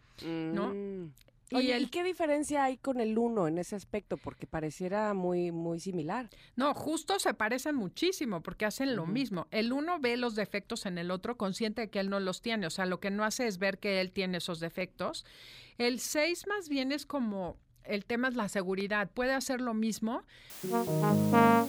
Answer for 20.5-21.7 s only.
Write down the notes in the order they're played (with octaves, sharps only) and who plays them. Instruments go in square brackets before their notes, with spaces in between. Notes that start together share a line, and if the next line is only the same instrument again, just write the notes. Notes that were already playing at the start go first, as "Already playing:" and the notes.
[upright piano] F#3
[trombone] A#3
[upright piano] D#3
[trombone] G#3
[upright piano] G#2
[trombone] A#3 [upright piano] C#4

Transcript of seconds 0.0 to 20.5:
¿no? Mm. ¿Y qué diferencia hay con el uno en ese aspecto? Porque pareciera muy, muy similar. No, justo se parecen muchísimo porque hacen lo mismo. El uno ve los defectos en el otro consciente de que él no los tiene. O sea, lo que no hace es ver que él tiene esos defectos. El seis más bien es como, el tema es la seguridad. Puede hacer lo mismo,